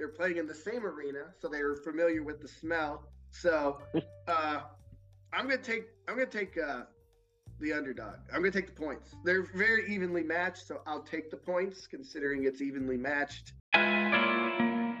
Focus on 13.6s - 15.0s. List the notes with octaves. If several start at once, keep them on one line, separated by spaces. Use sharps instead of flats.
G#3 F4 B4 E5 G#5
A#3 E4 F4 C#5 D5
A#3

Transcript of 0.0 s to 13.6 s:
They're playing in the same arena, so they're familiar with the smell. So uh, I'm gonna take I'm gonna take uh, the underdog. I'm going to take the points. They're very evenly matched, so I'll take the points considering it's evenly matched.